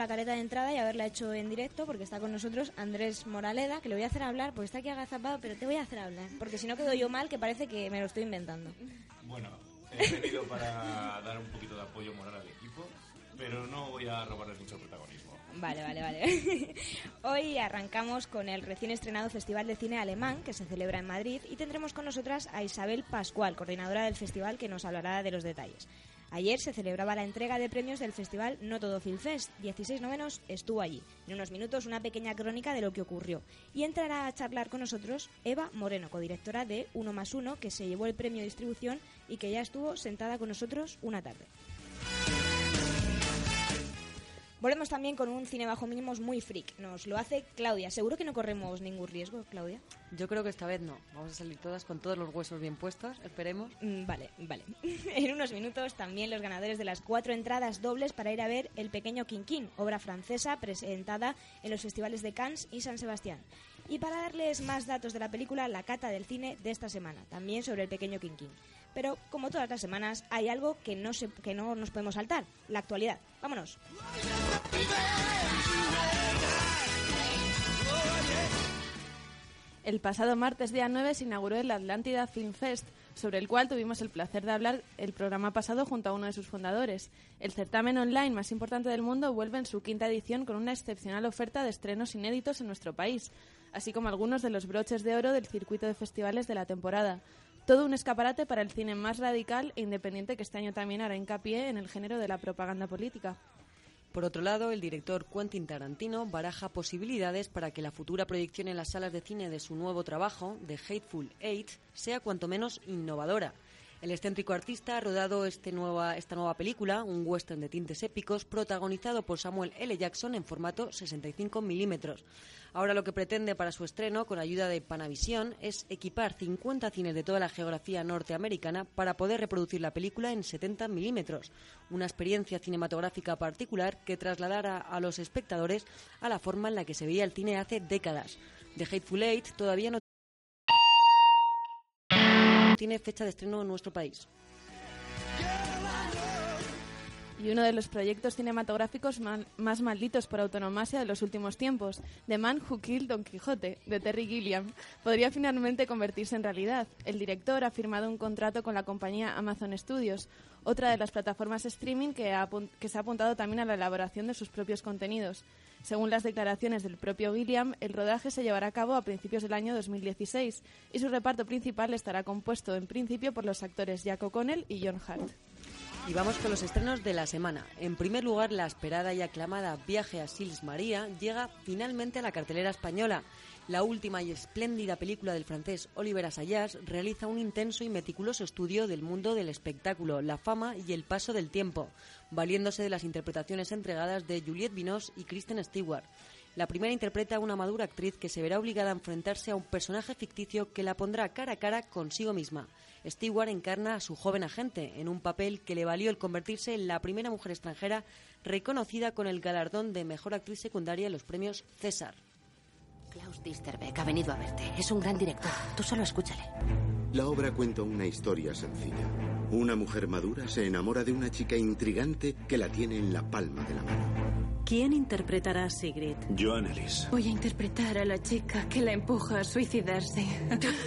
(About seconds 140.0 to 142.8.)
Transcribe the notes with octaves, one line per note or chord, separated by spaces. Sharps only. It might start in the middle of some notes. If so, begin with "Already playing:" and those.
A#5
F#3 A3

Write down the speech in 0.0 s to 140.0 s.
la careta de entrada y haberla hecho en directo porque está con nosotros Andrés Moraleda, que le voy a hacer hablar porque está aquí agazapado, pero te voy a hacer hablar. Porque si no quedo yo mal, que parece que me lo estoy inventando. Bueno, he venido para dar un poquito de apoyo moral al equipo, pero no voy a robarles mucho protagonismo. Vale, vale, vale. Hoy arrancamos con el recién estrenado Festival de Cine Alemán que se celebra en Madrid y tendremos con nosotras a Isabel Pascual, coordinadora del festival, que nos hablará de los detalles. Ayer se celebraba la entrega de premios del festival No Todo Film Fest. 16 novenos estuvo allí. En unos minutos una pequeña crónica de lo que ocurrió. Y entrará a charlar con nosotros Eva Moreno, codirectora de Uno más Uno, que se llevó el premio de distribución y que ya estuvo sentada con nosotros una tarde. Volvemos también con un cine bajo mínimos muy freak. Nos lo hace Claudia. Seguro que no corremos ningún riesgo, Claudia. Yo creo que esta vez no. Vamos a salir todas con todos los huesos bien puestos, esperemos. Mm, Vale, vale. en unos minutos también los ganadores de las cuatro entradas dobles para ir a ver El Pequeño Quinquín, obra francesa presentada en los festivales de Cannes y San Sebastián. Y para darles más datos de la película, la cata del cine de esta semana, también sobre El Pequeño Quinquín. Pero como todas las semanas, hay algo que no, que no nos podemos saltar, la actualidad. Vámonos. El pasado martes día 9 se inauguró el Atlántida Film Fest, sobre el cual tuvimos el placer de hablar el programa pasado junto a uno de sus fundadores. El certamen online más importante del mundo vuelve en su quinta edición con una excepcional oferta de estrenos inéditos en nuestro país, así como algunos de los broches de oro del circuito de festivales de la temporada. Todo un escaparate para el cine más radical e independiente que este año también hará hincapié en el género de la propaganda política. Por otro lado, el director Quentin Tarantino baraja posibilidades para que la futura proyección en las salas de cine de su nuevo trabajo, The Hateful Eight, sea cuanto menos innovadora. El excéntrico artista ha rodado este nueva, esta nueva película, un western de tintes épicos, protagonizado por Samuel L. Jackson en formato 65 milímetros. Ahora lo que pretende para su estreno, con ayuda de Panavision, es equipar 50 cines de toda la geografía norteamericana para poder reproducir la película en 70 milímetros. Una experiencia cinematográfica particular que trasladará a los espectadores a la forma en la que se veía el cine hace décadas. The Hateful Eight todavía no